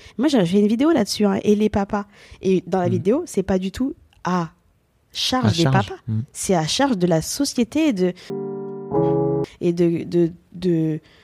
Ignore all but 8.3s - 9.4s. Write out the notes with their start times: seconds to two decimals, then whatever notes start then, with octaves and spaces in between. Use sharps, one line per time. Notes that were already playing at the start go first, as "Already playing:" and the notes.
Already playing: D3 G3 A#3
8.91 C#2 C#3 E3